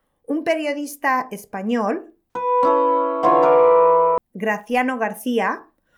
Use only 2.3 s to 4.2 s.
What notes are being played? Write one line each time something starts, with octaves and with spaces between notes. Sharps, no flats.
B4
C#4 E4 A4
D3 E3 F4 C#5
E4 A#4 B4 D5